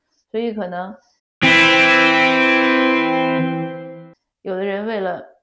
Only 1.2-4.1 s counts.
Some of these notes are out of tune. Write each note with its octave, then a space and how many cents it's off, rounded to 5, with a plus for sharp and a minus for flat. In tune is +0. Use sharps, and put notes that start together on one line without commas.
E3 +0 C4 +0